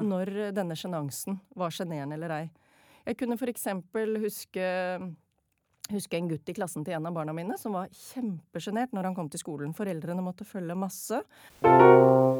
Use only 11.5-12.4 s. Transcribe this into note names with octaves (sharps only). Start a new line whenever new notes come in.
C3 F4 A4
F#4 A#4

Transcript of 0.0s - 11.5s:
når denne sjenansen var sjenerende eller ei. Jeg kunne for eksempel huske huske en gutt i klassen til en av barna mine som var kjempesjenert når han kom til skolen. Foreldrene måtte følge masse.